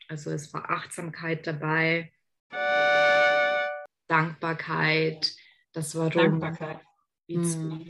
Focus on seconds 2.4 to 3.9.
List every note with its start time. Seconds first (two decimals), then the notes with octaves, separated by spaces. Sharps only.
2.56 D5 F#5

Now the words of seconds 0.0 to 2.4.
Also es war Achtsamkeit dabei,